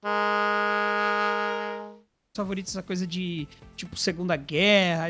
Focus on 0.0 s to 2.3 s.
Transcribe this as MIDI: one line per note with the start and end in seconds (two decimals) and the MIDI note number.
0.05 1.99 56
0.05 1.99 70